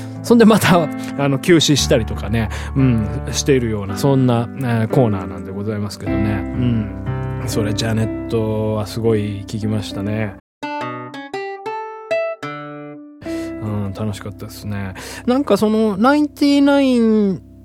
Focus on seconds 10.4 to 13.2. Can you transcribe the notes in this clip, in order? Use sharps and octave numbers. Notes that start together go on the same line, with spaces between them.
D4
B2
C#4
G4
A4
E5
D3